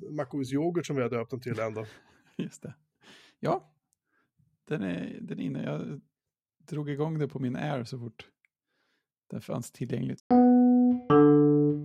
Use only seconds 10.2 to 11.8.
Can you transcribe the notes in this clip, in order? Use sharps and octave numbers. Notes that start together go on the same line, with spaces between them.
B3
D3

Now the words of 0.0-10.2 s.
MacOS yoghurt som vi har döpt den till ändå? Just det. Ja, den är, den är inne. Jag drog igång det på min Air så fort det fanns tillgängligt.